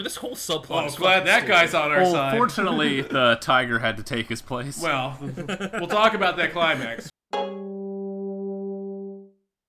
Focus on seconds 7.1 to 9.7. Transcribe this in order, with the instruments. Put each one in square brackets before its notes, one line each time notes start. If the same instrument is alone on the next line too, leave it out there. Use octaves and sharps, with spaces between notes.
[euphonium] G3 [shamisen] G#4 C#5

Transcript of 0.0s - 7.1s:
This whole subplot. Oh, is glad that stupid. guy's on our Well, side. fortunately, the tiger had to take his place. Well, we'll talk about that climax,